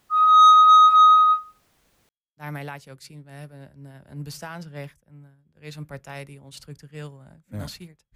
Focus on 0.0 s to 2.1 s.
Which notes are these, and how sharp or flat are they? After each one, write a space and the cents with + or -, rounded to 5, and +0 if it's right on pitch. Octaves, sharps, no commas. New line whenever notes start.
D#6 +15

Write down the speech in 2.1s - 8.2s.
daarmee laat je ook zien, we hebben een, eh, een bestaansrecht. En eh, er is een partij die ons structureel eh, financiert.